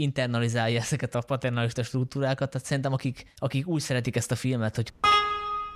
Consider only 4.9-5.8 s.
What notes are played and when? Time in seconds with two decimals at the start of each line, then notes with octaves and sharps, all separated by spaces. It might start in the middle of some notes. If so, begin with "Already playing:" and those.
5.04 G#4 D#6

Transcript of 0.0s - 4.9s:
internalizálja ezeket a paternalista struktúrákat, tehát szerintem akik, akik úgy szeretik ezt a filmet, hogy